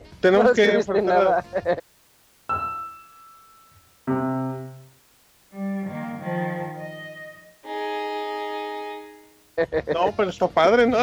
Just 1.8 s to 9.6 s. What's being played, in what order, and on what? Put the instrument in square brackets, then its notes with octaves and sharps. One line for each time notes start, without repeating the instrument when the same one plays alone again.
[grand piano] E6
C3
[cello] G3
D#3 A#3
D#3 F3
D#5
[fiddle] D#4 G#4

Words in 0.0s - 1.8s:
tenemos no que enfrentar.